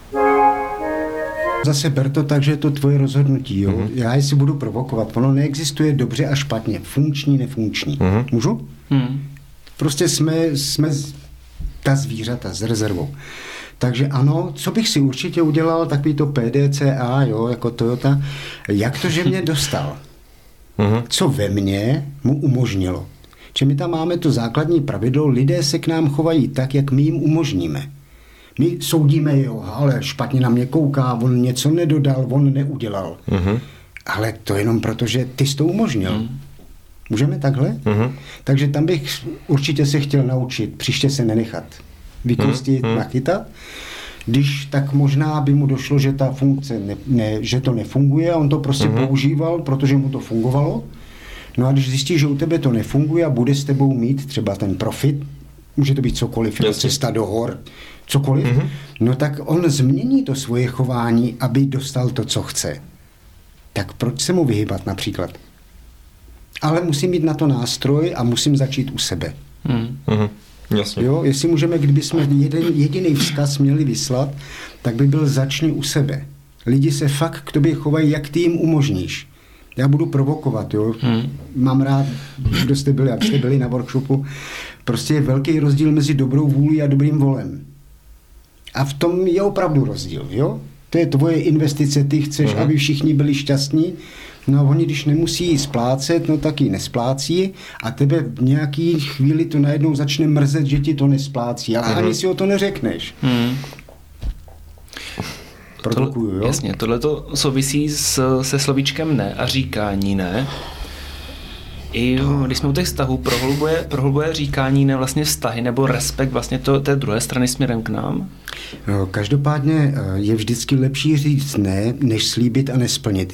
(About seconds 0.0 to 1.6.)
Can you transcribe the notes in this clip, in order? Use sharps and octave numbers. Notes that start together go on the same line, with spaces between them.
C#4 G#4 C5 F5
F#5
G#5
D#4 A#4 C#5
D#5
C#5
D#5
F4 A#4 C#5 C6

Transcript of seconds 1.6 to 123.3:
zase, ber to tak, že je to tvoje rozhodnutí. Jo? Mm-hmm. Já si budu provokovat. Ono neexistuje dobře a špatně. Funkční, nefunkční. Mm-hmm. Můžu? Mm. Prostě jsme, jsme ta zvířata s rezervou. Takže ano, co bych si určitě udělal, takový to PDCA, jo, jako Toyota, jak to, že mě dostal? Uh-huh. Co ve mně mu umožnilo? Či my tam máme to základní pravidlo, lidé se k nám chovají tak, jak my jim umožníme. My soudíme, jo, ale špatně na mě kouká, on něco nedodal, on neudělal. Uh-huh. Ale to jenom proto, že ty jsi to umožnil. Uh-huh. Můžeme takhle? Uh-huh. Takže tam bych určitě se chtěl naučit, příště se nenechat vykostit, hmm, hmm. nachytat. Když tak možná by mu došlo, že ta funkce, ne, ne, že to nefunguje a on to prostě hmm. používal, protože mu to fungovalo. No a když zjistí, že u tebe to nefunguje a bude s tebou mít třeba ten profit, může to být cokoliv, Jasně. cesta do hor, cokoliv, mm-hmm. no tak on změní to svoje chování, aby dostal to, co chce. Tak proč se mu vyhybat například? Ale musím mít na to nástroj a musím začít u sebe. Mm-hmm. Jasně. Jo, jestli můžeme, kdyby jsme jeden jediný vzkaz měli vyslat, tak by byl začni u sebe. Lidi se fakt k tobě chovají, jak ty jim umožníš. Já budu provokovat, jo. Hmm. Mám rád, kdo jste byli, jak jste byli na workshopu. Prostě je velký rozdíl mezi dobrou vůlí a dobrým volem. A v tom je opravdu rozdíl, jo. To je tvoje investice, ty chceš, uh-huh. aby všichni byli šťastní, No a oni, když nemusí splácet, no tak ji nesplácí a tebe v nějaký chvíli to najednou začne mrzet, že ti to nesplácí, ale mm-hmm. ani si o to neřekneš. Mm. Produkuju, jo? Jasně, tohle to souvisí s, se slovíčkem ne a říkání ne. I když jsme u těch vztahů, prohlubuje, prohlubuje říkání ne vlastně vztahy nebo respekt vlastně to, té druhé strany směrem k nám? Každopádně eh, je vždycky lepší říct ne, než slíbit a nesplnit,